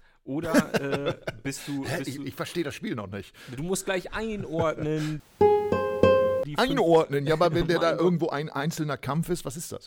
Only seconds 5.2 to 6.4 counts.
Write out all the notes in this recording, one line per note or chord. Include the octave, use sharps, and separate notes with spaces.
G#4
C5
C5